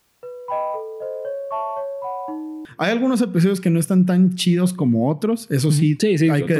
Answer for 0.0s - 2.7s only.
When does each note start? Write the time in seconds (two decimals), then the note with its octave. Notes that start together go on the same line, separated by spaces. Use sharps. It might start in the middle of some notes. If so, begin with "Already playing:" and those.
0.23 B4
0.48 D#5 G5 B5
0.74 A4
1.00 C5 D#5
1.25 C#5
1.51 E5 A5 C#6
1.77 C#5
2.02 F#5 B5
2.28 D#4